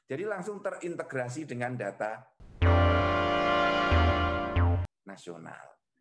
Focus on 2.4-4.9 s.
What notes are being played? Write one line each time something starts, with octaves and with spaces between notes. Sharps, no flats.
F2 A2 E3 G3 D4 F4
E2
F2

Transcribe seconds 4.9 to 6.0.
nasional.